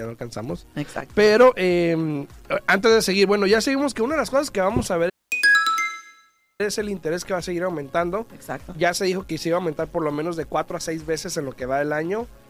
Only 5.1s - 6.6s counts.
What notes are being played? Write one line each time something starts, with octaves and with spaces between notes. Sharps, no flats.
D#7
G#6
E6
E6
C7